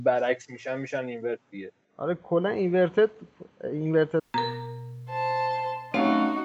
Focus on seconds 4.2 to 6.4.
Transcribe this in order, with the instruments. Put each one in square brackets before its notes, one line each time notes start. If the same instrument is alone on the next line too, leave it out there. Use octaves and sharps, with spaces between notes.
[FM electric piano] B2 [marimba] A#4 A#5
[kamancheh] C5 A5
[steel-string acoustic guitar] F#2 A3 F5 [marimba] C4 [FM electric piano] C#4 [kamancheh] D#4 F#4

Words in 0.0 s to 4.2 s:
برعکس میشن میشن اینورت دیگه. آره کلا inverted inverted